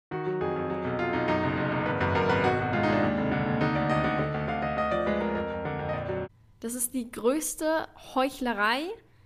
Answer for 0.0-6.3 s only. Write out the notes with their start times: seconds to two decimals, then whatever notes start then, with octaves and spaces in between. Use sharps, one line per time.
0.11 D#3 F#4
0.26 F#3
0.41 F2 G#4
0.56 F2
0.70 F#3
0.84 B1
0.98 B1 F4
1.13 B1 D#4
1.28 F#2 D#4
1.43 F#1
1.58 F#1
1.72 F#1
1.86 G#1 B4
2.01 F#2 B4
2.15 F#2 A#4
2.29 G#1 B4
2.44 B1 F#4
2.59 B2 F#4
2.73 G#3 F4
2.83 D#4
2.88 G#3 D4
3.03 D#2
3.18 F1
3.31 D3
3.46 D#2
3.61 D3 D#4
3.75 D2 D5
3.90 D2 D#5
4.04 D3
4.19 D3
4.34 D2
4.48 D3 F5
4.62 D3 D#5
4.77 D2 D#5
4.91 F3 D5
5.06 G#3 B4
5.21 G#3 A#4
5.35 F2 A#4
5.50 F2
5.65 D3
5.79 F2
5.89 D#5
5.93 A#1 D5
6.08 F#3